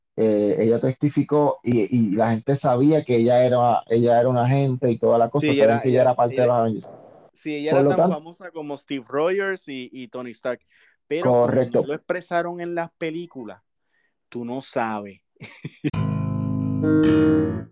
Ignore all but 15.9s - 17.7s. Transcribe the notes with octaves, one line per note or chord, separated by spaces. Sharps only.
G#1 C3
D#3
A1 F#2